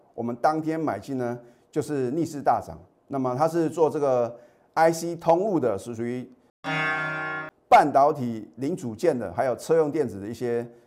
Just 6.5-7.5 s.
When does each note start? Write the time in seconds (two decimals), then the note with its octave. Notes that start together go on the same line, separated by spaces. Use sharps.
6.64 F#2 D#3